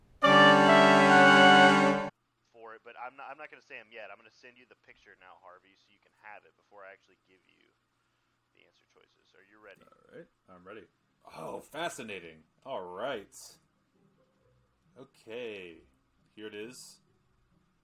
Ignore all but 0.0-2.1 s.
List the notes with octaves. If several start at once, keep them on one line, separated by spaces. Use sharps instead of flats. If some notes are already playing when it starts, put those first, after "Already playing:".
D3 G3 C#4 D5
E5
F#5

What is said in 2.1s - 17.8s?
for it, but I'm not. I'm not going to say them yet. I'm going to send you the picture now, Harvey, so you can have it before I actually give you the answer choices. Are you ready? All right, I'm ready. Oh, fascinating. All right. Okay, here it is.